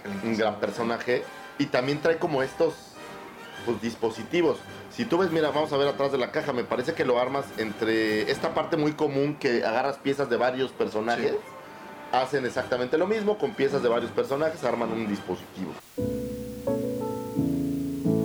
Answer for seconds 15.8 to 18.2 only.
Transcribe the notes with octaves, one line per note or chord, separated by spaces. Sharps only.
C#2 B2 A3 C#4 B4
B2 A3 C#4 A4 C#5
B4
A4
E2 C#3 E3 C#4
A2 E3 A3 C#4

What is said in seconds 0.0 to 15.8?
el un gran personaje. Y también trae como estos pues, dispositivos. Si tú ves, mira, vamos a ver atrás de la caja, me parece que lo armas entre esta parte muy común que agarras piezas de varios personajes. Sí. Hacen exactamente lo mismo, con piezas de varios personajes arman un dispositivo.